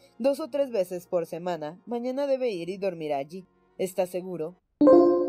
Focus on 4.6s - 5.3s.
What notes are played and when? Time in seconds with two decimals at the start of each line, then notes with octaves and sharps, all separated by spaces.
4.81 D4
4.87 C5
4.93 F4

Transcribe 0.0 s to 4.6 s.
Dos o tres veces por semana. Mañana debe ir y dormir allí. ¿Está seguro?